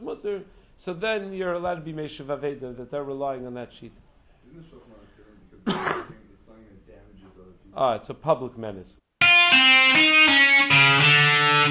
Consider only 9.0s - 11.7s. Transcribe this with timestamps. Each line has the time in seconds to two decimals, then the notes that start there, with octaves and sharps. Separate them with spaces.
9.22 F4
9.52 C4
9.95 D#4
10.28 C#4
10.71 C#3
11.01 D3